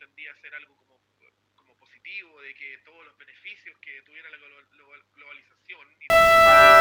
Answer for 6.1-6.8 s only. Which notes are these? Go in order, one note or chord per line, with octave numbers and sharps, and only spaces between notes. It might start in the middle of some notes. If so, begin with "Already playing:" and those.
Already playing: E5
G3 D4 G4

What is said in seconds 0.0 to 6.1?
tendía a ser algo como, como positivo, de que todos los beneficios que tuviera la glo- glo- globalización y